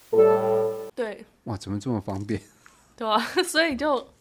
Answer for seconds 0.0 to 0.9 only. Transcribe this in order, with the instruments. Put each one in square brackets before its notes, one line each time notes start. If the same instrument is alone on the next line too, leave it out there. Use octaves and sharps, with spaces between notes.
[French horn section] A2 G3 A4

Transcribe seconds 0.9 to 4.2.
对。哇，怎么这么方便？对啊，所以就